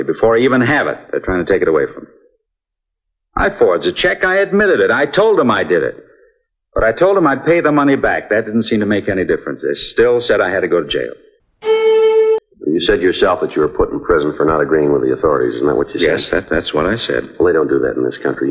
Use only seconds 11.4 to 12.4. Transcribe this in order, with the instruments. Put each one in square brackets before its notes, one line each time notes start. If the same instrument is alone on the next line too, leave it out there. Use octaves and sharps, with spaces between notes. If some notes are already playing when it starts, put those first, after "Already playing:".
[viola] A4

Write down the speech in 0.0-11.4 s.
Before I even have it, they're trying to take it away from me. I forged a check. I admitted it. I told them I did it. But I told them I'd pay the money back. That didn't seem to make any difference. They still said I had to go to jail.